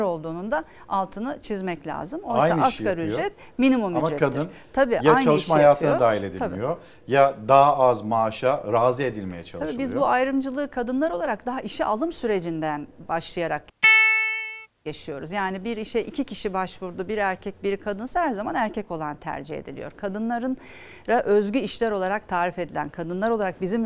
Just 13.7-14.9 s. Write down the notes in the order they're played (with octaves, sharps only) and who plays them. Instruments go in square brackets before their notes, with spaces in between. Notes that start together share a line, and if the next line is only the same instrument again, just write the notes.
[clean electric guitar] A4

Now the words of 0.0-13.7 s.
olduğunun da altını çizmek lazım. Oysa Aynı asgari ücret minimum Ama ücrettir. kadın Tabii, ya aynı çalışma hayatına yapıyor. dahil Tabii. edilmiyor ya daha az maaşa razı edilmeye çalışılıyor. Tabii biz bu ayrımcılığı kadınlar olarak daha işe alım sürecinden başlayarak